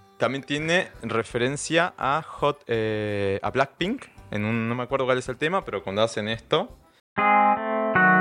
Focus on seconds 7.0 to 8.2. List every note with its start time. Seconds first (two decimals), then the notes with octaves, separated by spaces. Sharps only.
7.18 G#3 C4 G#4
7.57 A3
7.95 D#3 F#3 F#4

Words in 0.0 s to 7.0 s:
También tiene referencia a Hot, eh, a Blackpink, en un, no me acuerdo cuál es el tema, pero cuando hacen esto,